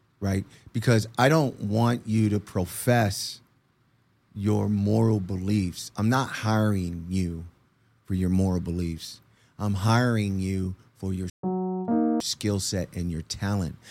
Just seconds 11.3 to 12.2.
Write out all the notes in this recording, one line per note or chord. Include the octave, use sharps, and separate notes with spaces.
F#3
A#3 D#4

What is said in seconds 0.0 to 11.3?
right? Because I don't want you to profess your moral beliefs. I'm not hiring you for your moral beliefs. I'm hiring you for your